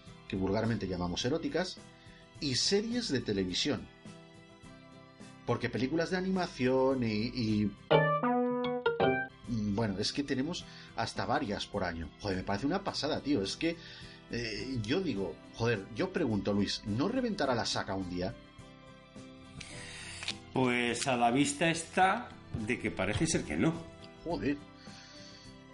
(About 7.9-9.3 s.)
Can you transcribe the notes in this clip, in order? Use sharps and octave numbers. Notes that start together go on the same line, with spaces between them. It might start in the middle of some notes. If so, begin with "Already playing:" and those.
D#3 C#4 A4 D5
B3
C#6
A#4
F#2 C3 G5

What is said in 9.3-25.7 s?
bueno, es que tenemos hasta varias por año. Joder, me parece una pasada, tío. Es que eh, yo digo, joder, yo pregunto, Luis, ¿no reventará la saca un día? Pues a la vista está de que parece ser que no. Joder.